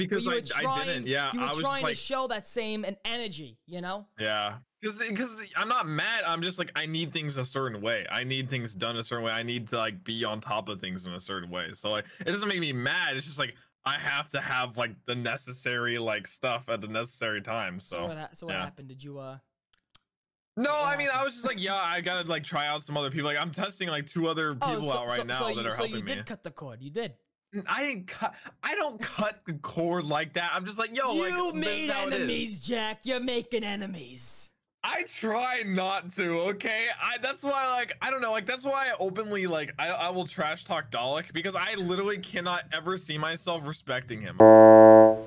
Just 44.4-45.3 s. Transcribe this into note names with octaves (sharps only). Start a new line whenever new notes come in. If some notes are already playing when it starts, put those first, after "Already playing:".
Already playing: A2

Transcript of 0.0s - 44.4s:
because you were I- didn't. Yeah, you were I was trying to show that same an energy. You know? Yeah. Because because I'm not mad. I'm just like I need things a certain way. I need things done a certain way. I need to like be on top of things in a certain way. So like it doesn't make me mad. It's just like I have to have like the necessary like stuff at the necessary time. So, So what, ha- so what yeah. happened? Did you uh? No, I mean I was just like yeah, I gotta like try out some other people. Like I'm testing like two other oh, people oh, so, out right so, now so that you, are so helping you me. did cut the cord. You did. I didn't cut. I don't cut the cord like that. I'm just like yo. you this made is how it is. enemies, Jack. You're making enemies. I try not to, okay? I that's why like I don't know, like that's why I openly like I, I will trash talk Dalek because I literally cannot ever see myself respecting him.